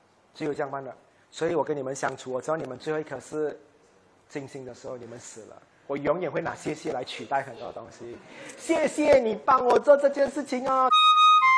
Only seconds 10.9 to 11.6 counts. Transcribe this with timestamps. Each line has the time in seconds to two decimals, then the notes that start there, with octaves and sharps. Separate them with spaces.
10.91 D#6
11.15 D#6
11.41 C6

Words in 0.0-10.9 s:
只有这样办的。所以我跟你们相处，我知道你们最后一颗是金星的时候，你们死了。我永远会拿谢谢来取代很多东西。谢谢你帮我做这件事情啊！